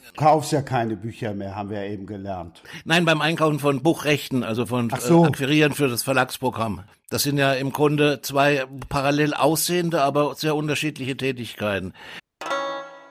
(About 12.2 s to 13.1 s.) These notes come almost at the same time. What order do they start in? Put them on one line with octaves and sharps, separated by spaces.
D#3 E3 C#4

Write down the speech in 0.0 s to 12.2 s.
Du kaufst ja keine Bücher mehr, haben wir ja eben gelernt. Nein, beim Einkaufen von Buchrechten, also von so. äh, Akquirieren für das Verlagsprogramm. Das sind ja im Grunde zwei parallel aussehende, aber sehr unterschiedliche Tätigkeiten.